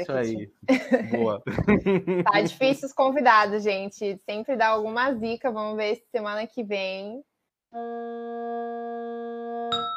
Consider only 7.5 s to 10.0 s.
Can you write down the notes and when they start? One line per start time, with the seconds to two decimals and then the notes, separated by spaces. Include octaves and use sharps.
7.73 A#3
9.72 E6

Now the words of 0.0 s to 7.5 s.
Isso aí. Boa. tá difícil os convidados, gente. Sempre dá alguma zica. Vamos ver se semana que vem